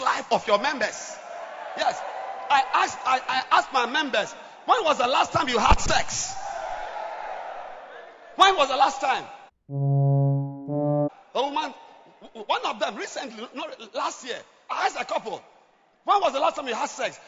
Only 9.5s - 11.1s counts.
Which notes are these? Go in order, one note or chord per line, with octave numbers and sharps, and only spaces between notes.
C#3
D3